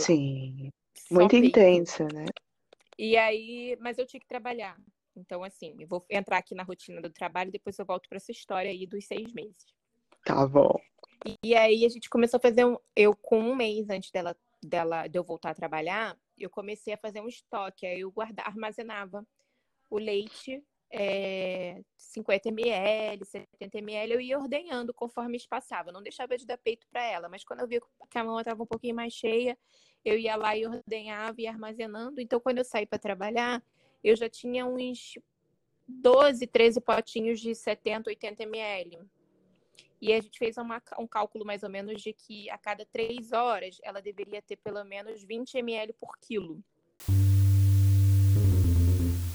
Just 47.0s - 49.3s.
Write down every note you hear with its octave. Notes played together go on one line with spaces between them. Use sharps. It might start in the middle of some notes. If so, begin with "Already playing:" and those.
G2
G#2
G2
F#2
F2
F2
F#2
F2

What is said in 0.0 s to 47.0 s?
Sim. Muito feito. intensa, né? E aí, mas eu tinha que trabalhar. Então, assim, eu vou entrar aqui na rotina do trabalho e depois eu volto para essa história aí dos seis meses. Tá bom. E aí a gente começou a fazer um. Eu, com um mês antes dela, dela, de eu voltar a trabalhar, eu comecei a fazer um estoque. Aí eu guardava, armazenava o leite é, 50 ml, 70 ml, eu ia ordenhando conforme espaçava. Não deixava de dar peito para ela, mas quando eu via que a mão estava um pouquinho mais cheia, eu ia lá e ordenhava e armazenando. Então, quando eu saí para trabalhar, eu já tinha uns 12, 13 potinhos de 70, 80 ml. E a gente fez uma, um cálculo mais ou menos de que a cada três horas ela deveria ter pelo menos 20 ml por quilo